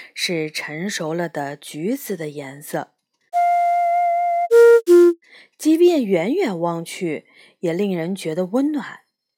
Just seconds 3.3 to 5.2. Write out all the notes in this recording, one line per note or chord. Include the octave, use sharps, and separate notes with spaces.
F5
A#4
F4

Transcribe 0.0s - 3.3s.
是成熟了的橘子的颜色，